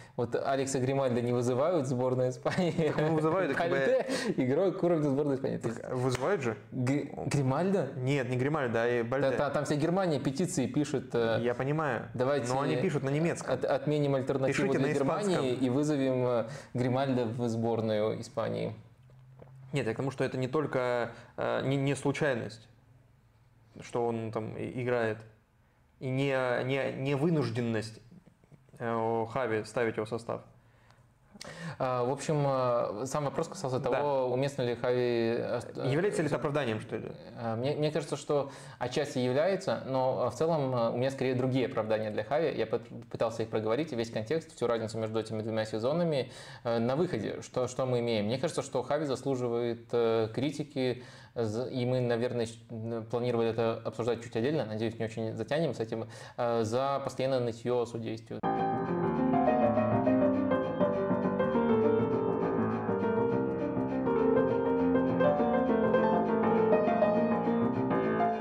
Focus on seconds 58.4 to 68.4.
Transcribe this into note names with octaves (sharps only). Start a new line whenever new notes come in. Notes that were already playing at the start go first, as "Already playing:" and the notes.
A1 G5
A1 G5
F1
F3
D#2
C4
D2 F5
A#3 D#5
A2 D5
A2 D#5
C2 F5
C4 D#5
G2 D5
D4
A1 C5
A1
G1 D5
G3
G1
G1
D#2 C5
A#3 A#4
A2 A4
D4 A#4
F1 A4
F1
A1
A1
A2
A2
G2 A#4
A3 A#4
C2 A#4
C2
F2
D4
C2
C4
D#2 A#4
A4
C4 A#4
F1 C5
F1 A#4
F2 A#4
F2
F1 C5
F1
C5
D2 D5
A#3
F2 C5
A3 A#4
F1 C5
C5
A3 A5
A1 F5
A3 A#4
A#1 A4
A#4
A#1 A4
G1 D#5
A3 F5
A#1 D#5
A#3
A#1
A#3
C2
C2
A1
A3
F5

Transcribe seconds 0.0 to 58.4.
Вот Алекса Гримальда не вызывают сборную Испании. Так вызывают. Бальде игрок уровня сборной Испании. Так, вызывают же? Г- Гримальда? Нет, не Гримальда, а Бальде. Да, там вся Германия петиции пишет. Э, я понимаю. Давайте но они пишут на немецком. От, отменим альтернативу Пишите для Германии и вызовем э, Гримальда в сборную Испании. Нет, я к тому, что это не только э, не, не случайность, что он там играет и не, не, не вынужденность э, Хави ставить его в состав. А, в общем, э, сам вопрос касался того, да. уместно ли Хави... Э, является ли это оправданием, что ли? Мне, мне кажется, что отчасти является, но в целом у меня скорее другие оправдания для Хави. Я пытался их проговорить, весь контекст, всю разницу между этими двумя сезонами на выходе. Что, что мы имеем? Мне кажется, что Хави заслуживает критики и мы, наверное, планировали это обсуждать чуть отдельно, надеюсь, не очень затянем с этим, за постоянное нытье судействию.